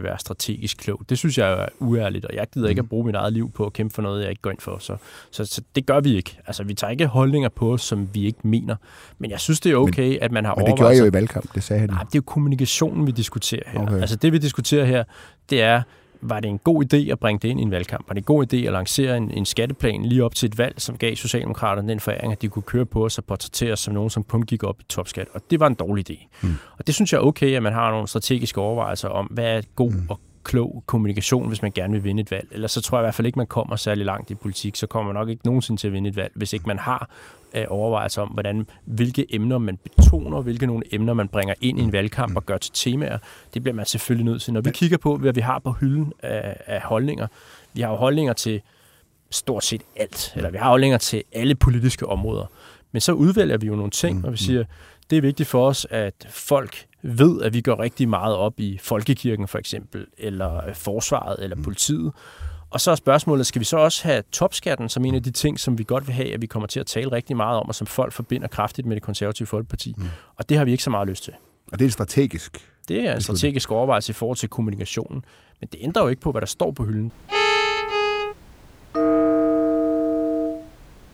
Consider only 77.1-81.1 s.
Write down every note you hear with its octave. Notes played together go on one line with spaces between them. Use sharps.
G#4 A4
G#4
D#4 A#4 E5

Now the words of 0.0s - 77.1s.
være strategisk klogt. Det synes jeg er uærligt, og jeg gider ikke at bruge mit eget liv på at kæmpe for noget, jeg ikke går ind for. Så, så, så det gør vi ikke. Altså, vi tager ikke holdninger på os, som vi ikke mener. Men jeg synes, det er okay, men, at man har Men det gjorde overvejelser jo i valgkamp, det sagde han. Nej, det er jo kommunikationen, vi diskuterer her. Okay. Altså det, vi diskuterer her, det er, var det en god idé at bringe det ind i en valgkamp? Var det en god idé at lancere en, en skatteplan lige op til et valg, som gav Socialdemokraterne den foræring, at de kunne køre på os og portrættere som nogen, som kun gik op i topskat? Og det var en dårlig idé. Mm. Og det synes jeg er okay, at man har nogle strategiske overvejelser om, hvad er god mm. og klog kommunikation, hvis man gerne vil vinde et valg. Ellers så tror jeg i hvert fald ikke, man kommer særlig langt i politik. Så kommer man nok ikke nogensinde til at vinde et valg, hvis ikke man har øh, overvejelser om, hvordan, hvilke emner man betoner, hvilke nogle emner man bringer ind i en valgkamp og gør til temaer. Det bliver man selvfølgelig nødt til. Når vi kigger på, hvad vi har på hylden af, af holdninger, vi har jo holdninger til stort set alt, eller vi har holdninger til alle politiske områder. Men så udvælger vi jo nogle ting, og vi siger, det er vigtigt for os, at folk ved, at vi går rigtig meget op i folkekirken for eksempel, eller øh, forsvaret, eller politiet. Og så er spørgsmålet, skal vi så også have topskatten som en af de ting, som vi godt vil have, at vi kommer til at tale rigtig meget om, og som folk forbinder kraftigt med det konservative folkeparti. Mm. Og det har vi ikke så meget lyst til. Og det er strategisk. Det er en strategisk overvejelse i forhold til kommunikationen. Men det ændrer jo ikke på, hvad der står på hylden.